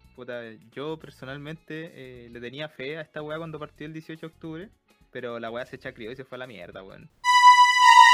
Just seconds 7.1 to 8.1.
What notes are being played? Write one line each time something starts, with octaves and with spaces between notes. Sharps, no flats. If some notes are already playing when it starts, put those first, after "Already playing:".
B5
A#5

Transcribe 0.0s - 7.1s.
Puta, yo personalmente eh, le tenía fe a esta weá cuando partió el 18 de octubre, pero la weá se chacrió y se fue a la mierda, weón.